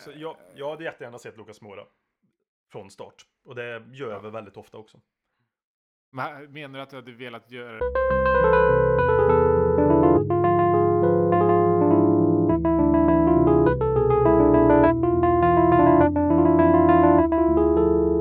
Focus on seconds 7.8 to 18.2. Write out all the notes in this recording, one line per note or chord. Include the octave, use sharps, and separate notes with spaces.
C2 B4
C5
C2 C5
C5
B4
E3 A4
B4
C3
E2 B4
A4
G#4
E2 A4
F3
D4
D3 E4
F4
G#2 G#4
F4
F3 F4
F4
G#2 G#4
F3 B4
G#2 F4
G#4
F4
E3
D4
G#2 E4
E3
D2 E4
E4
D2 D4
E4
E3 E4
F4
C3
G#4
C2 B4
A4
B2 G#4
G#4
C2 E4
D4
B2 E4
D4
E2 E4
F4
E2
F4
E3 F4
E4
C3 F4
D4
E4
F2 D4
D4
E3 E4
F4
E4
F2 E4
F4
E3 F4
D4
D2 E4
E4
F4
D2
G#4
F3 A4